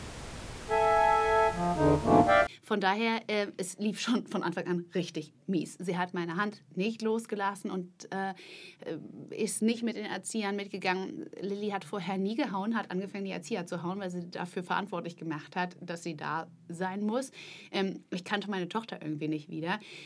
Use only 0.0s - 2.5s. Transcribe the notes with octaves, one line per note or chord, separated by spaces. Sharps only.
A4 E5 G#5
F3
E2 D3 D#4
G#2 B2 D3 E3 A3 A#3
D5 E5 F5 G5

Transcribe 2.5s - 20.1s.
Von daher, äh, es lief schon von Anfang an richtig mies. Sie hat meine Hand nicht losgelassen und äh, ist nicht mit den Erziehern mitgegangen. Lilly hat vorher nie gehauen, hat angefangen, die Erzieher zu hauen, weil sie dafür verantwortlich gemacht hat, dass sie da sein muss. Ähm, ich kannte meine Tochter irgendwie nicht wieder.